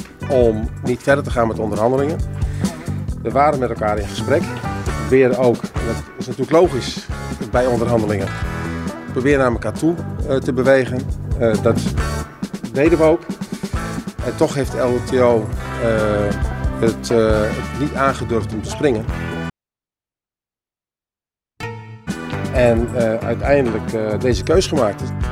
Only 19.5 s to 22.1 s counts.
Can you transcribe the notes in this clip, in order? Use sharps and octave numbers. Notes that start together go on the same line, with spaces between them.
A2 A4 A#4